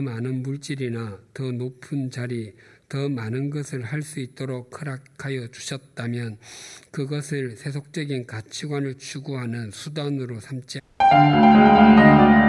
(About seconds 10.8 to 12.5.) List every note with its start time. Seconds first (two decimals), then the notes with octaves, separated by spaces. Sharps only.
11.00 G5
11.11 D3 F5
11.33 D2
11.43 G5
11.55 G#3
11.66 G5
11.76 D2 F5
11.97 D3 D#5
12.19 D2 D5